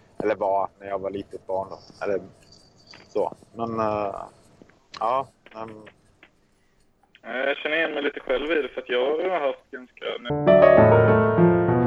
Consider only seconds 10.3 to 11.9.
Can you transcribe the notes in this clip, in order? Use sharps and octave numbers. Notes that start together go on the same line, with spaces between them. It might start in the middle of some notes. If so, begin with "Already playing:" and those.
Already playing: D3
F#3 D5 E5
C#5 D#5
A2 A4
A#4
A3
F3
B2